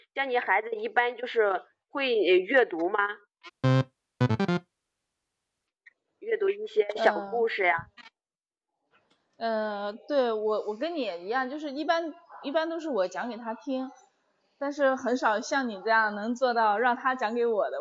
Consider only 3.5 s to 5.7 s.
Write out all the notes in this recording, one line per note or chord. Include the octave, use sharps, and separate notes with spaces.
C3
B2
A2
G3
F3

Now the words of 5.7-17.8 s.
阅读一些小故事呀？呃，对我我跟你也一样，就是一般一般都是我讲给他听，但是很少像你这样能做到让他讲给我的。